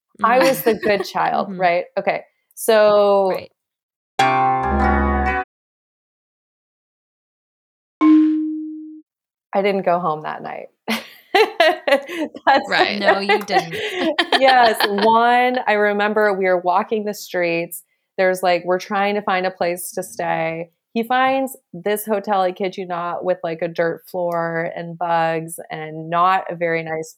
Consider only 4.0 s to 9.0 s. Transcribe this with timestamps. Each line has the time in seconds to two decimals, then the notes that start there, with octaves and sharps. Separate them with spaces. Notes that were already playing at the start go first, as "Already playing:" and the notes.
4.19 C3 F4 G5 C#6 D6
4.63 C#2 G3 G#5
4.79 B3 C#4 F#4
5.26 F#4 B4 D5
8.01 D#4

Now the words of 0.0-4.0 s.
I was the good child, mm-hmm. right? Okay. So right.